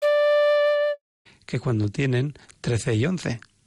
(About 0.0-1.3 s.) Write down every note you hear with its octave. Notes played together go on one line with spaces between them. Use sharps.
D5